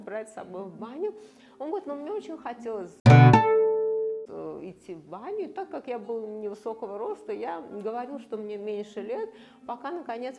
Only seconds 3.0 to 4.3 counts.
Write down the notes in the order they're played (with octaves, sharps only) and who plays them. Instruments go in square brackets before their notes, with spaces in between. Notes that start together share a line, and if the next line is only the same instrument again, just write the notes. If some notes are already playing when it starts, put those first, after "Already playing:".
[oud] B2 D3
A4